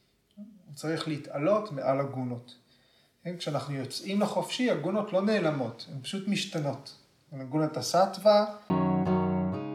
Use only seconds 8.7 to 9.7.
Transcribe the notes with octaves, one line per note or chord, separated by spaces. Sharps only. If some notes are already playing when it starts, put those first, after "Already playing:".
Already playing: F#2 D#3 F#3 C#4
F#2 D#3 F#3 C#4
C#3 G#3 D#4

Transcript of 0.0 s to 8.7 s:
הוא צריך להתעלות מעל הגונות. כן? כשאנחנו יוצאים לחופשי, הגונות לא נעלמות, הן פשוט משתנות. גונת הסטווה,